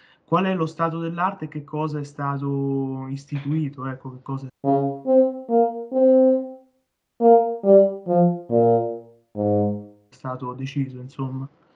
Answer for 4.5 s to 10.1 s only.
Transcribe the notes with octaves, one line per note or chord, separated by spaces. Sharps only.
C#3
C4
A#3
C4
A#3
G3
F3
A#2
G#2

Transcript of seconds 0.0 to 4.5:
qual è lo stato dell'arte e che cosa è stato istituito, ecco, che cosa è